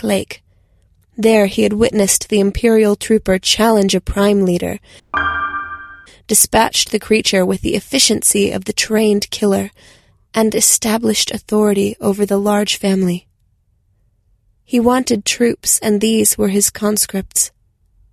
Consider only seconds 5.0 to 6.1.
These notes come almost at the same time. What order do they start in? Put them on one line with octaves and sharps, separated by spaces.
D6 G6 F6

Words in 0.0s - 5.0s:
Lake. There he had witnessed the Imperial trooper challenge a prime leader,